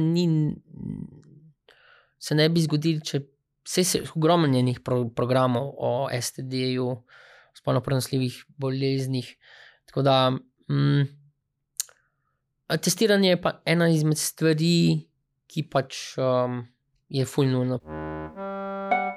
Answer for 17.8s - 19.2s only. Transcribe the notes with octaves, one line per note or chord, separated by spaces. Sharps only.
D#2
G3
F#5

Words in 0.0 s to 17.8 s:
ni, se ne bi zgodilo, če vse se ogromno je enih pro, programov o STD-ju, spolno prenosljivih boleznih. Tako da, mm, testiranje je pa ena izmed stvari, ki pač um, je fulnujno